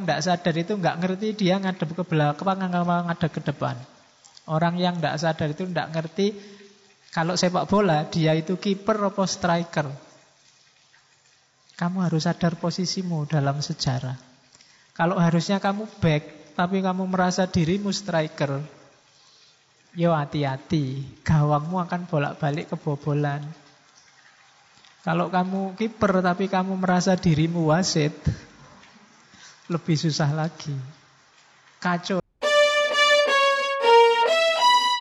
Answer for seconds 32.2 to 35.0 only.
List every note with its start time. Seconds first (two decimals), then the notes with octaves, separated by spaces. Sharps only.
32.43 D5
32.94 D5
33.31 C#5
33.82 A#4
34.29 E5
34.60 B5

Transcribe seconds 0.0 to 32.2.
nggak sadar itu nggak ngerti dia ngadep ke belakang, ngadep ke depan. Orang yang nggak sadar itu nggak ngerti kalau sepak bola dia itu kiper atau striker. Kamu harus sadar posisimu dalam sejarah. Kalau harusnya kamu back, tapi kamu merasa dirimu striker, yo hati-hati, gawangmu akan bolak-balik kebobolan. Kalau kamu kiper tapi kamu merasa dirimu wasit, lebih susah lagi. Kacau